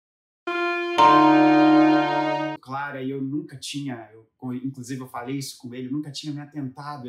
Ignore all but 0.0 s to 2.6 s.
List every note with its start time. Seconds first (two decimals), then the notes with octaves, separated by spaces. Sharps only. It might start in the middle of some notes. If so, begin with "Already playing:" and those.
0.47 F4
0.98 D3 D#4 F4 A#5 C6